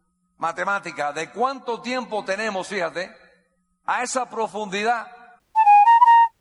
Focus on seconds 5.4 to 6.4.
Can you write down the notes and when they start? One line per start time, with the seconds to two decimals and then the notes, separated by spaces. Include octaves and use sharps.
5.56 A5
5.65 G#5
5.85 A#5
6.00 B5
6.05 A#5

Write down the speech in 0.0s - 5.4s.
matemática, de cuánto tiempo tenemos, fíjate, a esa profundidad